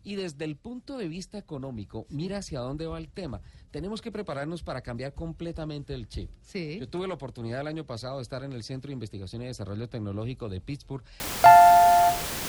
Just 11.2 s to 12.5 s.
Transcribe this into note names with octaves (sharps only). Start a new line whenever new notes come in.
F5 A5